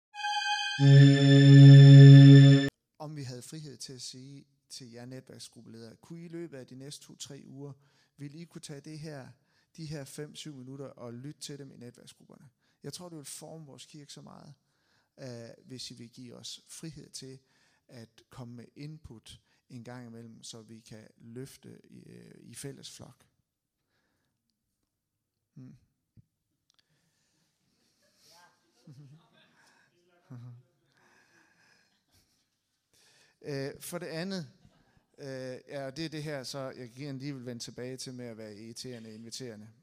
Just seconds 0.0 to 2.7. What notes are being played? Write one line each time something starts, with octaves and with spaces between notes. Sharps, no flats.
G#5 G6
C#3 A6